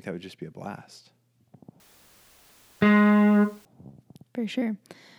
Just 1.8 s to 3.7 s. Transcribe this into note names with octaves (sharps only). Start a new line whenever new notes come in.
G#3